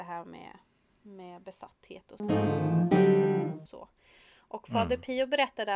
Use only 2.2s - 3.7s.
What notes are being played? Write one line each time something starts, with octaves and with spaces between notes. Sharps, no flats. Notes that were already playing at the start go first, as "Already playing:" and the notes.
Already playing: G#3
G#2 F3 A3 C4 D#4
D3
D#3
E3
F3
D3 F#3 G3 C4 D#4 G4
F3
F#3
F3
D#3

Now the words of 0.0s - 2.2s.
det här med, med besatthet och